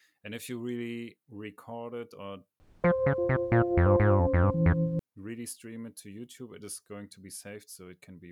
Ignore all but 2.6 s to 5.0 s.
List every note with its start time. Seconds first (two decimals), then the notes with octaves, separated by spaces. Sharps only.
2.84 F3 C5
3.06 C#3
3.18 F4
3.29 C3
3.52 A#2 F4
3.77 F2
3.86 G2 C5
4.00 G#2
4.10 G2
4.20 F2 C#4
4.34 F2
4.43 G2
4.54 E3
4.66 F2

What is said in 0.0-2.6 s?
And if you really record it or